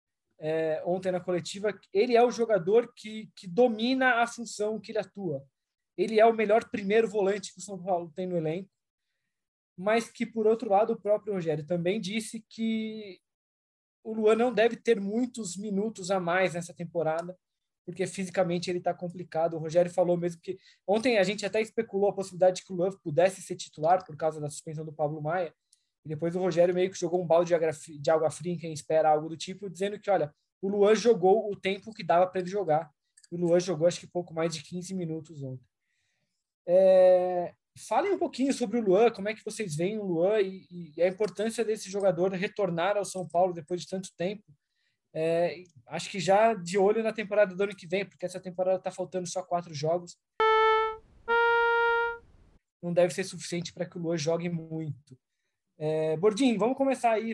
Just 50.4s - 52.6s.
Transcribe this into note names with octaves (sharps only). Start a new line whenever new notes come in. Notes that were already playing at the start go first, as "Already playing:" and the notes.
Already playing: A4
A#4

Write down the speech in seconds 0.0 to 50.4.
é, ontem na coletiva, ele é o jogador que, que domina a função que ele atua. Ele é o melhor primeiro volante que o São Paulo tem no elenco, mas que por outro lado o próprio Rogério também disse que o Luan não deve ter muitos minutos a mais nessa temporada porque fisicamente ele está complicado. O Rogério falou mesmo que ontem a gente até especulou a possibilidade de que o Luan pudesse ser titular por causa da suspensão do Pablo Maia. E depois o Rogério meio que jogou um balde de água fria em quem espera algo do tipo, dizendo que, olha, o Luan jogou o tempo que dava para ele jogar. O Luan jogou acho que pouco mais de 15 minutos ontem. É... Falem um pouquinho sobre o Luan, como é que vocês veem o Luan e, e a importância desse jogador retornar ao São Paulo depois de tanto tempo É, acho que já de olho na temporada do ano que vem, porque essa temporada está faltando só quatro jogos,